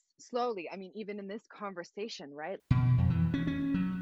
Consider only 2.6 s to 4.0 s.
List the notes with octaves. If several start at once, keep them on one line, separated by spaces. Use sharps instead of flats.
B2
F2
E3
C#4
C#4
F#3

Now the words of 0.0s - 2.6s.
slowly. I mean, even in this conversation, right?